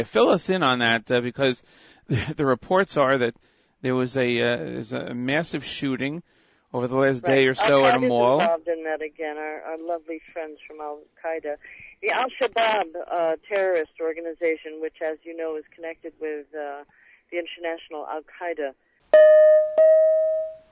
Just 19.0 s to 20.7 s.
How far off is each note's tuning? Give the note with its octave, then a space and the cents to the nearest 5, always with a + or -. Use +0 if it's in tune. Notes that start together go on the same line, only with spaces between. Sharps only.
D#5 -15
D#5 +30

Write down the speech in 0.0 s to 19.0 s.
Fill us in on that uh, because the reports are that there was a uh, there's a massive shooting over the last day or so at a mall. involved in that again. Our, our lovely friends from Al Qaeda, the Al Shabaab uh, terrorist organization, which, as you know, is connected with uh, the international Al Qaeda